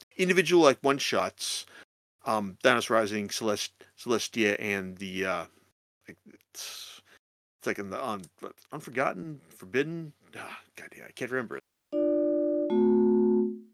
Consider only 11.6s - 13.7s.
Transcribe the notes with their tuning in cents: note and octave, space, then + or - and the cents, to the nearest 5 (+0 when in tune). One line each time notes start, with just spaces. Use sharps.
D4 +35 F4 +0 D5 +0
A3 +0 C4 -40 F#4 -35